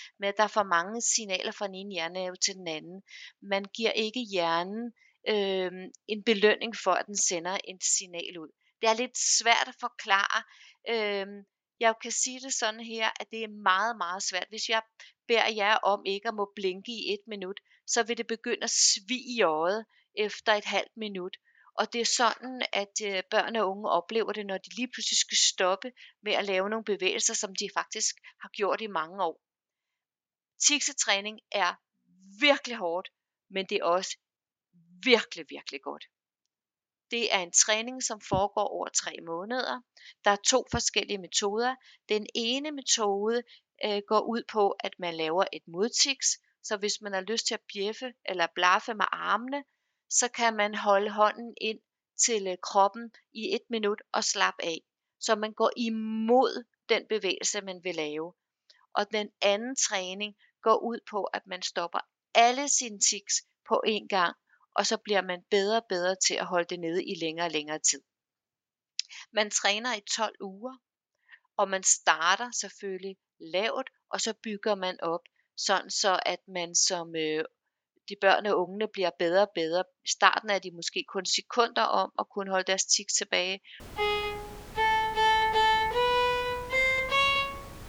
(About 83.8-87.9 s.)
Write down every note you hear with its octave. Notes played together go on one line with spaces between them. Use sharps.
G#4
A4
A4
A4
B4
C5
C#5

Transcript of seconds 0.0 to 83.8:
med at der er for mange signaler fra den ene hjernehave til den anden. Man giver ikke hjernen øh, en belønning for, at den sender et signal ud. Det er lidt svært at forklare. Øh, jeg kan sige det sådan her, at det er meget, meget svært. Hvis jeg beder jer om ikke at må blinke i et minut, så vil det begynde at svige i øjet efter et halvt minut. Og det er sådan, at øh, børn og unge oplever det, når de lige pludselig skal stoppe med at lave nogle bevægelser, som de faktisk har gjort i mange år. Tiksetræning er virkelig hårdt, men det er også virkelig, virkelig godt. Det er en træning, som foregår over tre måneder. Der er to forskellige metoder. Den ene metode øh, går ud på, at man laver et modtiks, så hvis man har lyst til at bjeffe eller blaffe med armene, så kan man holde hånden ind til øh, kroppen i et minut og slappe af. Så man går imod den bevægelse, man vil lave. Og den anden træning går ud på, at man stopper alle sine tics på én gang, og så bliver man bedre og bedre til at holde det nede i længere og længere tid. Man træner i 12 uger, og man starter selvfølgelig lavt, og så bygger man op, sådan så at man som øh, de børn og unge bliver bedre og bedre. I starten er de måske kun sekunder om at kunne holde deres tik tilbage,